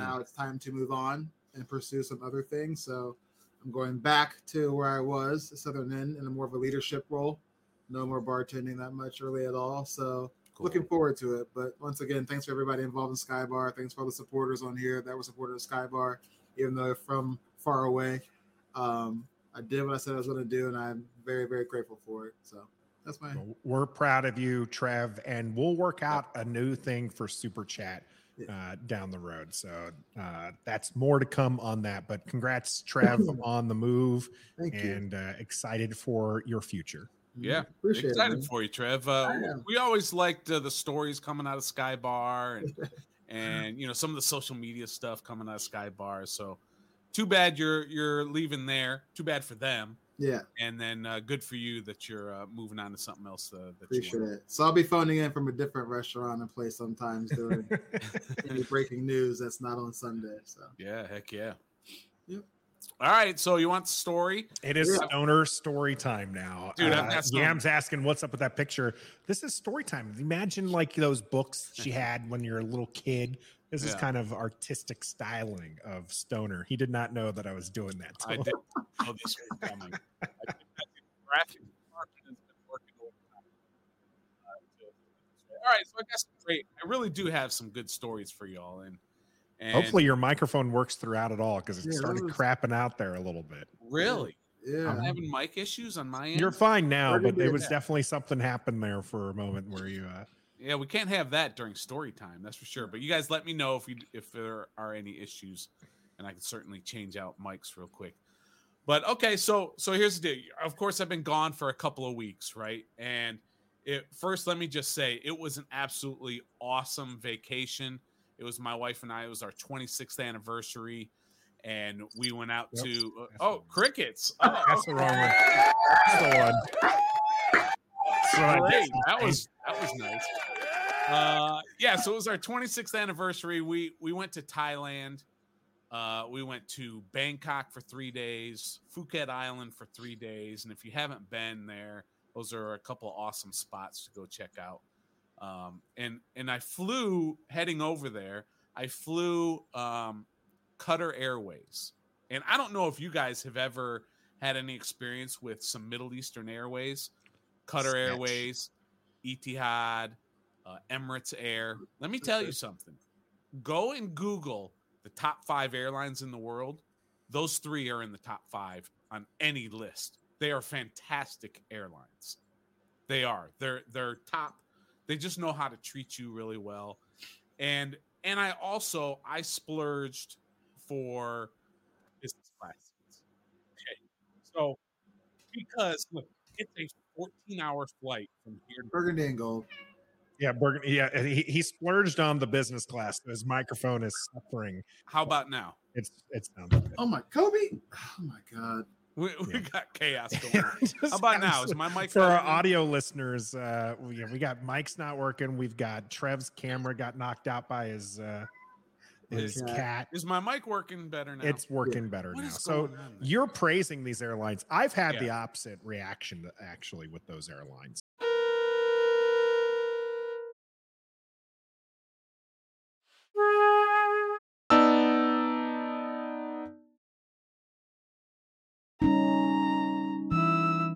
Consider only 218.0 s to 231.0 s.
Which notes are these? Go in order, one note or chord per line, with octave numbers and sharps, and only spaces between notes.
A#4 B4
G#4
B3 D#4 D5 A5 E6
G3 C#4 D#4 A#5
E3 E4 E6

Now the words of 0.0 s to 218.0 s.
now it's time to move on and pursue some other things. So, I'm going back to where I was, Southern Inn, in a more of a leadership role. No more bartending that much early at all. So Cool. Looking forward to it. But once again, thanks for everybody involved in Skybar. Thanks for all the supporters on here that were supporting Skybar, even though from far away. Um, I did what I said I was going to do, and I'm very, very grateful for it. So that's my. We're proud of you, Trev, and we'll work out a new thing for Super Chat uh, down the road. So uh, that's more to come on that. But congrats, Trev, on the move, Thank and uh, excited for your future. Yeah, Appreciate excited it, for you, Trev. Uh, we always liked uh, the stories coming out of Skybar and and you know some of the social media stuff coming out of Skybar. So too bad you're you're leaving there. Too bad for them. Yeah, and then uh, good for you that you're uh, moving on to something else. Uh, that Appreciate it. So I'll be phoning in from a different restaurant and place sometimes doing any breaking news that's not on Sunday. So yeah, heck yeah. Yep. All right, so you want story? It is yeah. stoner story time now. Dude, uh, Yam's asking what's up with that picture. This is story time. Imagine like those books she had when you're a little kid. This yeah. is kind of artistic styling of stoner. He did not know that I was doing that. I did know this was coming. Graphic department has been working overtime. Uh, all right, so I guess great. I really do have some good stories for y'all, and and Hopefully, your microphone works throughout it all because it yeah, started was... crapping out there a little bit. Really? Yeah. I'm having mic issues on my end. You're fine now, but there was that? definitely something happened there for a moment where you. Uh... Yeah, we can't have that during story time. That's for sure. But you guys, let me know if you if there are any issues, and I can certainly change out mics real quick. But okay, so so here's the deal. Of course, I've been gone for a couple of weeks, right? And it first, let me just say, it was an absolutely awesome vacation it was my wife and I. It was our 26th anniversary, and we went out yep. to uh, oh crickets. Oh, That's the wrong one. That's the one. Great. That was that was nice. Uh, yeah, so it was our 26th anniversary. We we went to Thailand. Uh, we went to Bangkok for three days, Phuket Island for three days, and if you haven't been there, those are a couple awesome spots to go check out. Um, and and I flew heading over there. I flew um, Qatar Airways, and I don't know if you guys have ever had any experience with some Middle Eastern Airways, Qatar. Airways, Etihad, uh, Emirates Air. Let me tell you something. Go and Google the top five airlines in the world. Those three are in the top five on any list. They are fantastic airlines. They are. They're they're top they just know how to treat you really well. And and I also I splurged for business class. Okay, so because look, it's a 14 hour flight from here. To- Burgundy and gold. Yeah, Burgundy. Yeah, he, he splurged on the business class. His microphone is suffering. How about now? It's it's down. Oh my Kobe. Oh my god. We, we Yeah. got chaos going. on. How about now? Is my mic for our audio listeners? Uh, we, we got Mike's not working. We've got Trev's camera got knocked out by his uh, his cat. cat. Is my mic working better now? It's working better What now. So you're praising these airlines. I've had the opposite reaction to, actually with those airlines.